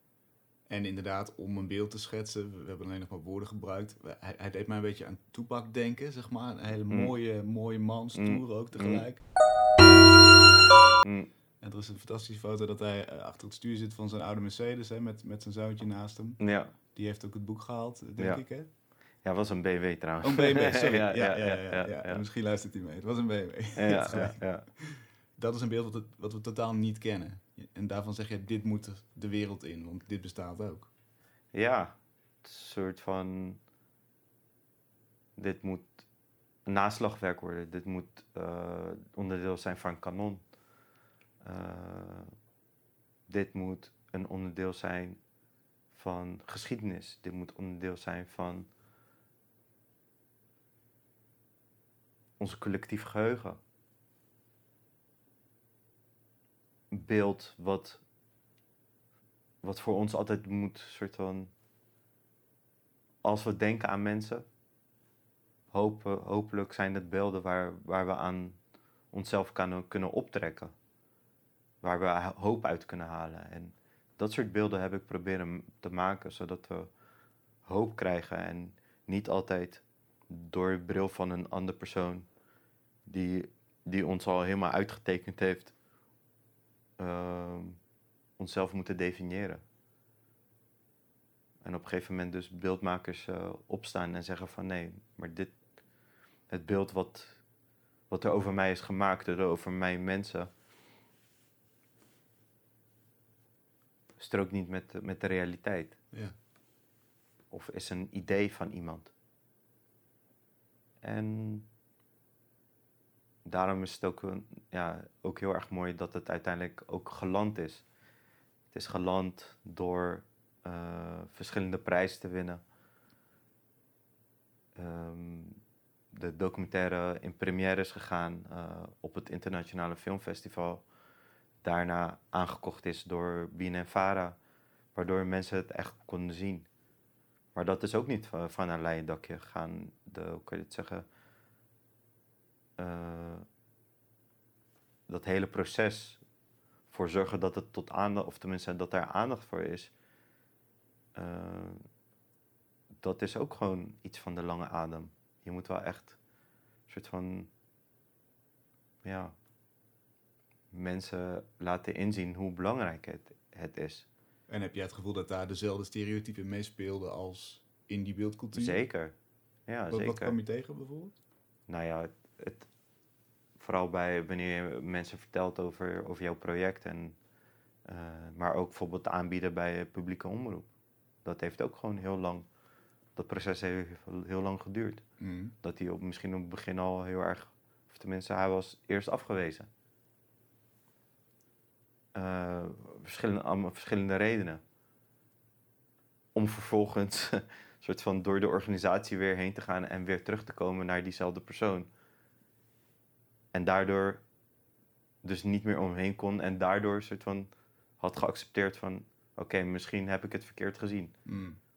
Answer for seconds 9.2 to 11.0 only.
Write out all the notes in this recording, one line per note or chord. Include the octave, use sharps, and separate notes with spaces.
D#5 F#5
F#2 E4 F#4 F6
C#5 B5 D6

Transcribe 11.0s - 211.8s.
Mm, mm. En er is een fantastische foto dat hij eh, achter het stuur zit van zijn oude Mercedes, hè, met, met zijn zoontje naast hem. Ja. Die heeft ook het boek gehaald, denk ik, hè? Ja, was een BMW trouwens. een BMW, sorry. ja, ja, ja, ja, Misschien luistert hij mee. Het was een BMW. ja, Dat is een beeld wat, wat, we totaal niet kennen. En daarvan zeg je, dit moet de wereld in, want dit bestaat ook. Ja, een soort van... Dit moet naslagwerk worden. Dit moet uh, onderdeel zijn van kanon. Uh, dit moet een onderdeel zijn van geschiedenis. Dit moet onderdeel zijn van onze collectief geheugen. Een beeld wat, wat voor ons altijd moet, soort van, als we denken aan mensen, hopen, hopelijk zijn het beelden waar, waar we aan onszelf kunnen, kunnen optrekken. Waar we hoop uit kunnen halen. En dat soort beelden heb ik proberen te maken, zodat we hoop krijgen en niet altijd door de bril van een andere persoon die, die ons al helemaal uitgetekend heeft, uh, onszelf moeten definiëren. En op een gegeven moment dus beeldmakers uh, opstaan en zeggen van nee, maar dit, het beeld wat, wat er over mij is gemaakt, er over mijn mensen, strookt niet met, met de realiteit. Ja. Of is een idee van iemand. En daarom is het ook, ja, ook heel erg mooi dat het uiteindelijk ook geland is. Het is geland door uh, verschillende prijzen te winnen. Um, de documentaire in première is gegaan uh, op het Internationale Filmfestival. Daarna aangekocht is door BNNVARA, waardoor mensen het echt konden zien. Maar dat is ook niet van een leien dakje gegaan. De, hoe kan je het zeggen? Uh, dat hele proces voor zorgen dat het tot aandacht, of tenminste dat er aandacht voor is, uh, dat is ook gewoon iets van de lange adem. Je moet wel echt een soort van, ja, mensen laten inzien hoe belangrijk het, het is. En heb jij het gevoel dat daar dezelfde stereotypen meespeelden als in die beeldcultuur? Zeker. Ja, wat, zeker. Wat kwam je tegen bijvoorbeeld? Nou ja, het, vooral bij wanneer je mensen vertelt over, over jouw project. En, uh, maar ook bijvoorbeeld aanbieden bij publieke omroep. Dat heeft ook gewoon heel lang dat proces heeft heel lang geduurd. Mhm. Dat hij op, misschien op het begin al heel erg, of tenminste, hij was eerst afgewezen. Eh, verschillende, allemaal verschillende redenen. Om vervolgens soort van door de organisatie weer heen te gaan en weer terug te komen naar diezelfde persoon. En daardoor dus niet meer omheen kon en daardoor soort van had geaccepteerd van oké, misschien heb ik het verkeerd gezien. Mhm.